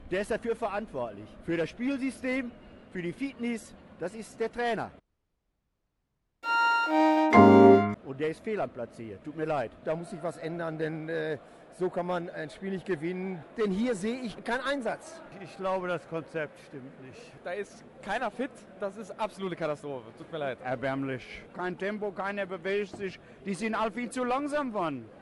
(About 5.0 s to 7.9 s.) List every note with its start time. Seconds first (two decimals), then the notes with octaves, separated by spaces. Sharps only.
6.45 A#5 F6
6.89 D#4 G5
7.33 G#2 A#3 C#4 G4 F5 C6 C7